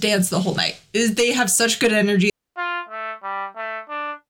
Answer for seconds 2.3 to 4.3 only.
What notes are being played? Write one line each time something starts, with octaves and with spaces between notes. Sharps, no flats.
F4
A3
G3
A3
D4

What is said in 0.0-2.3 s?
danced the whole night. They have such good energy